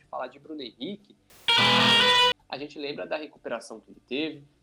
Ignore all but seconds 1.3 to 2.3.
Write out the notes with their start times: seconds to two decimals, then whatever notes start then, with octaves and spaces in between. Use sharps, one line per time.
1.49 A#4
1.58 B2 G#3 B4
1.80 A#4
2.01 B4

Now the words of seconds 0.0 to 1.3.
fala de Bruno Henrique,